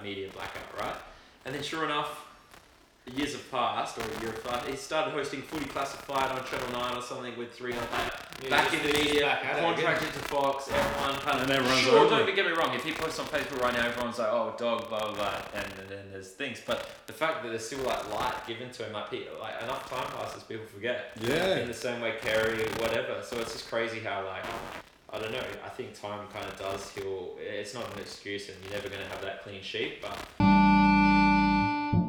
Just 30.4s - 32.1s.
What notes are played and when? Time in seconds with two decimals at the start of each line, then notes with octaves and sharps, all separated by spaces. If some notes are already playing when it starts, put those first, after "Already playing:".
Already playing: A1 A2 G3 D4
31.92 A2 F3